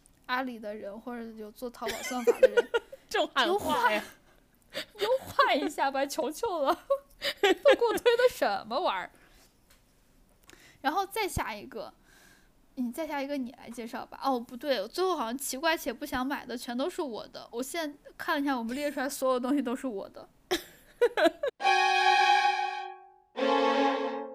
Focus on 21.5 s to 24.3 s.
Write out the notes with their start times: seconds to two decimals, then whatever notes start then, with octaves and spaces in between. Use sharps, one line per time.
21.62 F#4 G5 G#5
23.38 A#3 C#4 A4 C5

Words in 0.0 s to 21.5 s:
阿里的人，或者有做淘宝算法的人，这种喊优化话呀。优化一下吧，求求了，都给我推的什么玩意儿？然后再下一个，你再下一个你来介绍吧。哦，不对，最后好像奇怪且不想买的全都是我的。我现在看了一下，我们列出来所有东西都是我的。